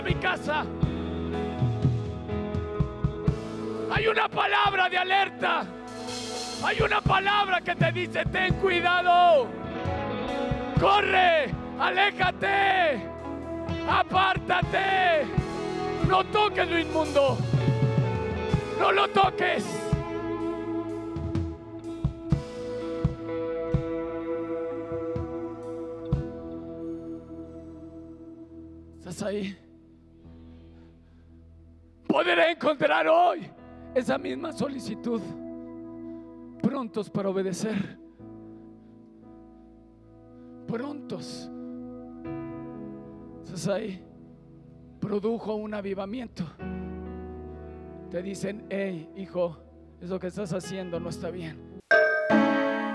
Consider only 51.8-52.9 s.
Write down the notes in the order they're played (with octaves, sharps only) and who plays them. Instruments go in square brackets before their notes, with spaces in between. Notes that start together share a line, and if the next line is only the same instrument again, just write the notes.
[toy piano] A4 D#5 E5 [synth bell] G6
[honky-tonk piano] A3 C#4 D#4